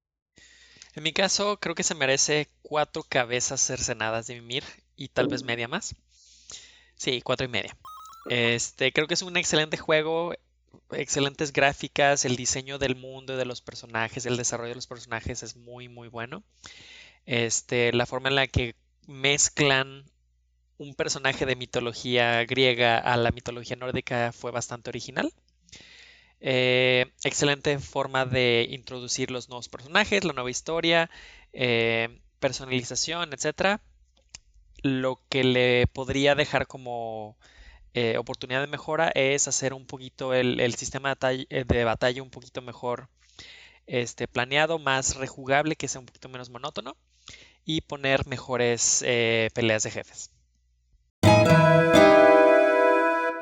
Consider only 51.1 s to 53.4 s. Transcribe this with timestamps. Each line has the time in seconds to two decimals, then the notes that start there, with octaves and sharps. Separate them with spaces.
51.23 A2 D#4 G#5
51.45 D#3 E4 B4 E5
51.93 D4 D#4 G4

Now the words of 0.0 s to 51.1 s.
En mi caso, creo que se merece cuatro cabezas cercenadas de Mimir y tal vez media más. Sí, cuatro y media. Este, creo que es un excelente juego, excelentes gráficas, el diseño del mundo y de los personajes, el desarrollo de los personajes es muy, muy bueno. Este, la forma en la que mezclan un personaje de mitología griega a la mitología nórdica fue bastante original. Eh, excelente forma de introducir los nuevos personajes, la nueva historia, eh, personalización, etc. Lo que le podría dejar como eh, oportunidad de mejora es hacer un poquito el, sistema de batalla, un poquito mejor este, planeado, más rejugable, que sea un poquito menos monótono y poner mejores peleas de jefes.